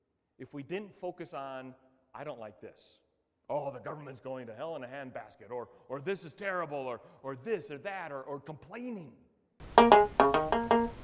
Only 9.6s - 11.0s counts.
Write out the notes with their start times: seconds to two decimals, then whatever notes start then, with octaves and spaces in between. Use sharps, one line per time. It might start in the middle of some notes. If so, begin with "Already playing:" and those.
9.78 A#3
9.92 G#3
10.20 C#3
10.34 D#3
10.52 A#3
10.71 A#3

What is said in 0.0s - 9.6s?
if we didn't focus on, I don't like this. Oh, the government's going to hell in a handbasket, or, or this is terrible, or, or this or that, or, or complaining.